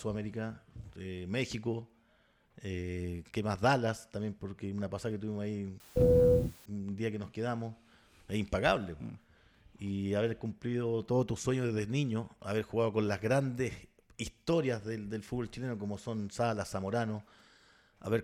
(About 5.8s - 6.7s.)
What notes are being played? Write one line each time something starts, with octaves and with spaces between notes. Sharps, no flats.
F1 A#1 E2 B4